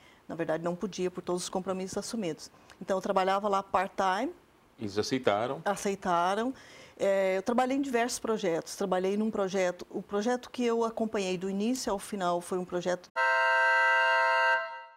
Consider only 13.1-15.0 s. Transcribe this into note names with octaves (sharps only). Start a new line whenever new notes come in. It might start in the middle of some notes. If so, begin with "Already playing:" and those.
C5 E5 A#5 F6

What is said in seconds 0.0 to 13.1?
Na verdade, não podia por todos os compromissos assumidos. Então eu trabalhava lá part-time, Eles aceitaram. aceitaram. É, eu trabalhei em diversos projetos. Trabalhei num projeto, o projeto que eu acompanhei do início ao final foi um projeto